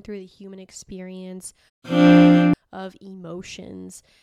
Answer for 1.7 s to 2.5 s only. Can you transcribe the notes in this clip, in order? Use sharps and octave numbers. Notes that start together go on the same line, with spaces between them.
F3 C4 D4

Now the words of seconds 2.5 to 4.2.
of emotions